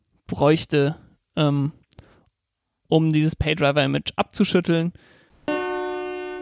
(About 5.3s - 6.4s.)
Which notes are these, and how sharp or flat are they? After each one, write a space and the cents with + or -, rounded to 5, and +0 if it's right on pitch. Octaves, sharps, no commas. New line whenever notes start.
D4 +30 F#4 -30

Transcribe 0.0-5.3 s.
bräuchte, ähm, um dieses Paydriver-Image abzuschütteln.